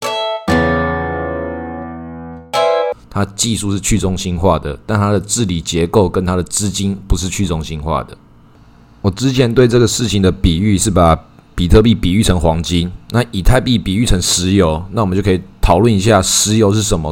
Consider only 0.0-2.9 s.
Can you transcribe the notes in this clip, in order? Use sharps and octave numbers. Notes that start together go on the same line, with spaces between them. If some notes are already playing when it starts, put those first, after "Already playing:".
A4 C#5 E5
E2 C#3 F3 C#4 D6 A6
E4 B4 C5 D5 E5 G#5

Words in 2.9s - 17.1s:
它技术是去中心化的，但它的治理结构跟它的资金不是去中心化的。我之前对这个事情的比喻是把。比特币比喻成黄金，那以太币比喻成石油，那我们就可以讨论一下石油是什么？